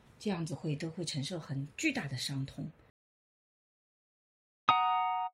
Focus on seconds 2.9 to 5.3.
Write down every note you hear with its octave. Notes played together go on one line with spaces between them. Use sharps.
F#5 A#5 D#6